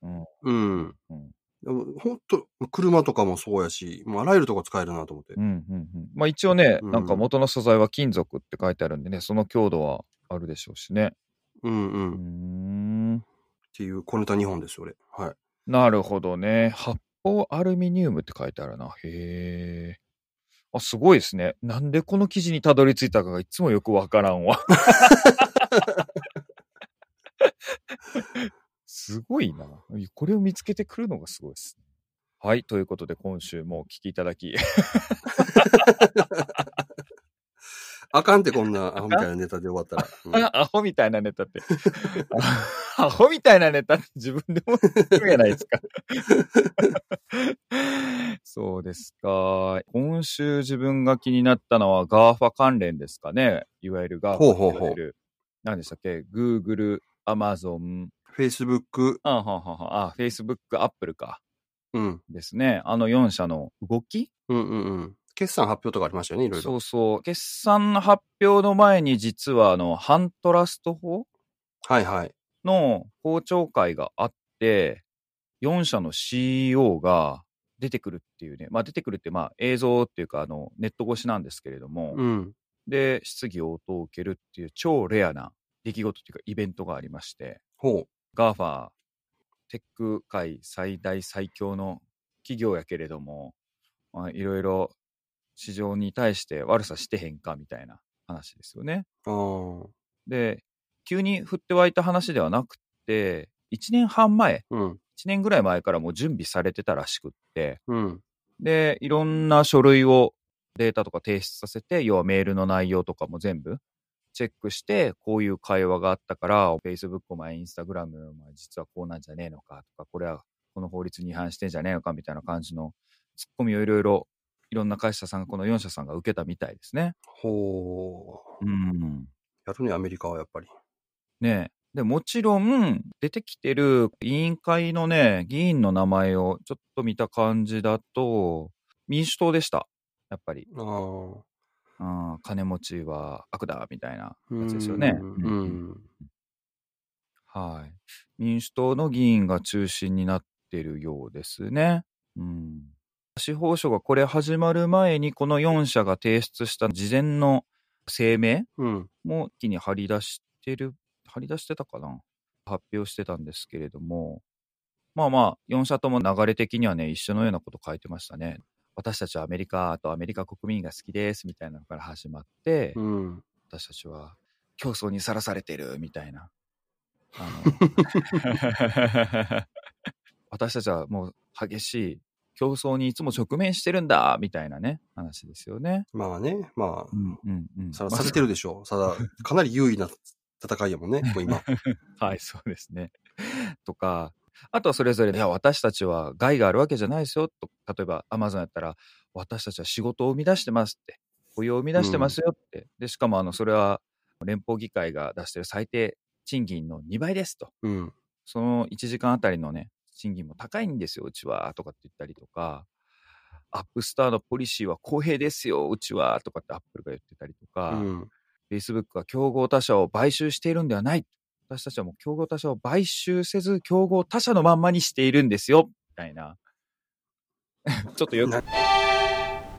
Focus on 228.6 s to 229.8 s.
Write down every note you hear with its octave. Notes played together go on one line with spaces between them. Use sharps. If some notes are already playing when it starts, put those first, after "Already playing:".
G4 E5 A5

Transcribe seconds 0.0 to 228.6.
うん。うん。本当車とかもそうやし、もうあらゆるとこ使えるなと思ってう。ん、うん、うん。まあ一応ね、うんなんか元の素材は金属って書いてあるんでね、その強度はあるでしょうしね。うんう。うーっん。ていう小ネタ2本ですよ、俺。はい。なるほどね。発アルミニウムって書いてあるな。へえ。あ、すごいですね。なんでこの記事にたどり着いたかがいつもよくわからんわ。すごいな。これを見つけてくるのがすごいですね。はい。ということで、今週もお聴きいただき、あかんってこんなアホみたいなネタで終わったら。うんあ アホみたいなネタって。あ アホみたいなネタって自分でも言うじゃないですか。そうですか。今週自分が気になったのは GAFA 関連ですかね。いわゆる GAFA ほうほうほういわゆる 何でしたっけ ?Google、Amazon、Facebook、あはははあ、Facebook、Apple か。うん。ですね。あの4社の動き？うんうんうん。決算発表とかありましたよね、いろいろ。そうそう。決算の発表の前に実はあの、ハントラスト法はいはい。の公聴会があって、4社の CEO が 出てくるっていうね、まあ出てくるってまあ映像っていうかあのネット越しなんですけれども、うん。で、質疑応答を受けるっていう超レアな 出来事っていうかイベントがありまして、ほ GAFA、テック界最大最強の企業やけれども、まあいろいろ市場に対して悪さしてへんかみたいな話ですよね。で、急に降って湧いた話ではなくて、1年半前、うん。1年ぐらい前からもう準備されてたらしくって、うん。で、いろんな書類をデータとか提出させて、要はメールの内容とかも全部 チェックして、こういう会話があったから、Facebook お前、Instagram お前実はこうなんじゃねえのかとか、これはこの法律に違反してんじゃねえのかみたいな感じの ツッコミをいろいろ、いろんな会社さん、この4社さんが受けたみたいですね。ほう。うん。やるね、アメリカはやっぱり。ねえ。で、もちろん、出てきてる委員会のね、議員の名前をちょっと見た感じだと、民主党でした。やっぱり。ああ。うん、金持ちは悪だ、みたいなうやつですよね。ん。ううんん。はい。民主党の議員が中心になってるようですね。うん。司法省がこれ始まる前に、この4社が提出した事前の 声明うん。も一気に張り出してる、張り出してたかな？発表してたんですけれども、まあまあ、4社とも流れ的にはね、一緒のようなこと書いてましたね。私たちはアメリカとアメリカ国民が好きですみたいなのから始まって、うん。私たちは競争にさらされてるみたいな。あの私たちはもう激しい競争にいつも直面してるんだみたいなね、話ですよね。まあね、まあう、んうんうん。さらされてるでしょう。ただ、かなり優位な戦いやもんね、もう今。はい、そうですね。とか、あとはそれぞれ、いや、私たちは害があるわけじゃないですよ。と例えば、アマゾンやったら、私たちは仕事を生み出してますって、雇用を生み出してますよって。で、しかも、あの、それは、連邦議会が出してる最低賃金の2倍ですと。うん。その1時間あたりのね、賃金も高いんですよ、うちは、とかって言ったりとか、アップスターのポリシーは公平ですよ、うちは、とかってアップルが言ってたりとうか、ん。Facebook は競合他社を買収しているんではない。私たちはもう競合他社を買収せず、競合他社のまんまにしているんですよ。みたいな。ちょっとよく。